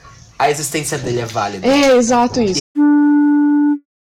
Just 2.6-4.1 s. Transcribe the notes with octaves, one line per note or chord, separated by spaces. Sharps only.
D4